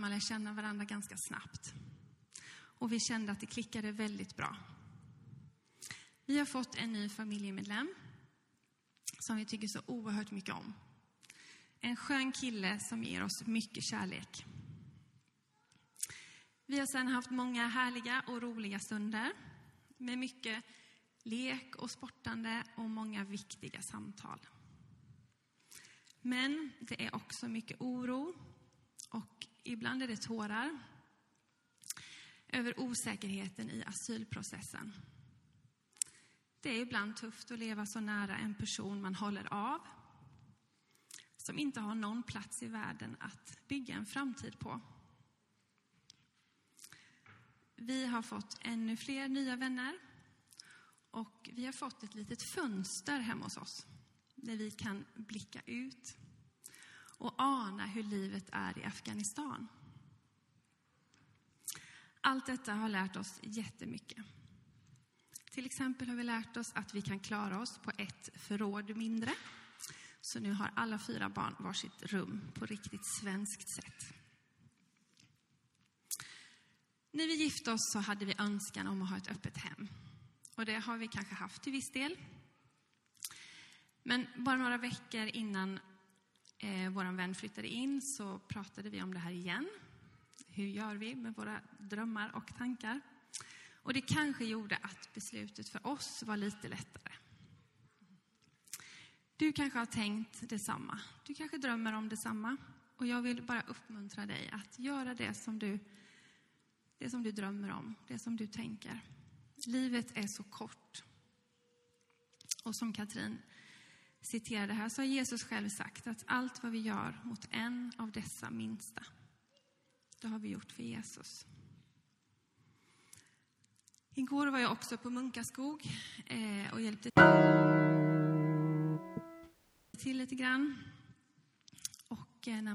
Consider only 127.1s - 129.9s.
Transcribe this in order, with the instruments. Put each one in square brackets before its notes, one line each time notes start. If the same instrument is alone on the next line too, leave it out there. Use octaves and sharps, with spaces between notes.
[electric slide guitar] D#3 [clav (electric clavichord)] F#3 D#4 [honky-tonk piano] E4 F6 F#6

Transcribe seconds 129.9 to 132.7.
till lite grann. När